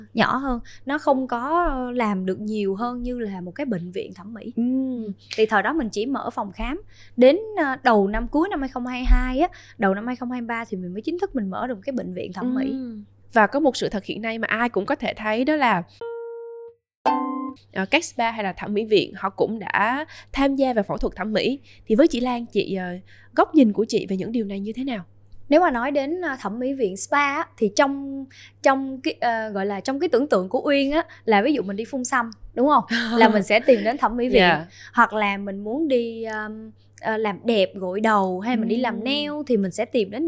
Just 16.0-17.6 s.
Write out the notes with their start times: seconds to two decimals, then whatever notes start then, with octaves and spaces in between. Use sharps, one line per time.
16.01 A#4
17.06 B3 C4 D4 G5 A5 C6